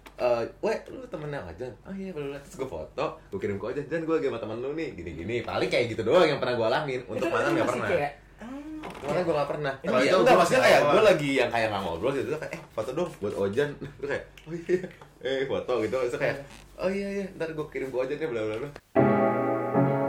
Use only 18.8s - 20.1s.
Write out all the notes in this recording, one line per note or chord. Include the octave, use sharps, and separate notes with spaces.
B2 G#3 C#4 E4 G4
C#3 F#3 A3 C#4